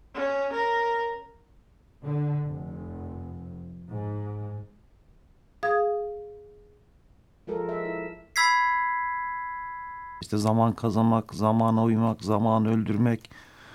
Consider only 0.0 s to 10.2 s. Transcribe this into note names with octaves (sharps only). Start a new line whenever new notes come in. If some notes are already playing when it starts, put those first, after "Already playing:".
C#4
A#4
D3
F1
G#2
G#4 F5 D#6 G#6
F3 G#3 F4 A4 A#4
E5
E4
B5 E6 G#6 B6 C7